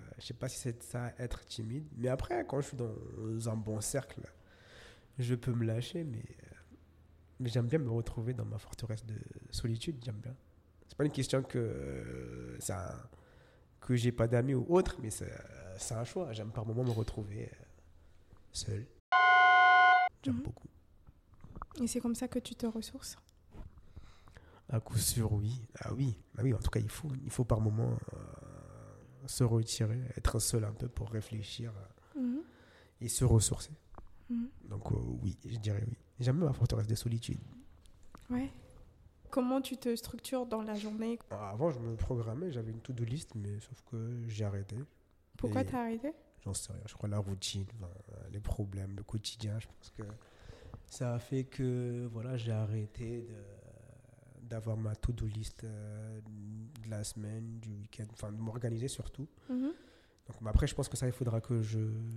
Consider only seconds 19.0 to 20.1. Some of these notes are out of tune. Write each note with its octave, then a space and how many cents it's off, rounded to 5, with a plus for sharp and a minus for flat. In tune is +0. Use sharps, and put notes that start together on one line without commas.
F#5 -25 C6 +0